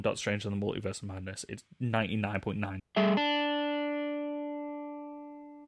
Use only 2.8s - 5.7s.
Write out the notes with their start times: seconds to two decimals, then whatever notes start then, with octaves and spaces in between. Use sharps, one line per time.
2.96 G3 A3 G#4 E5
3.17 D4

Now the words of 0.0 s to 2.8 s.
Doctor Strange and the Multiverse of Madness. It's ninety nine point nine